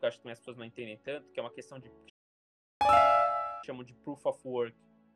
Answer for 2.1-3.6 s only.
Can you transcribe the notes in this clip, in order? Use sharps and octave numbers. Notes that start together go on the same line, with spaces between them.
D5 E5 F5 G#5 E6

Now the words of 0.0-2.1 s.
Que eu acho que as pessoas não entendem tanto, que é uma questão de que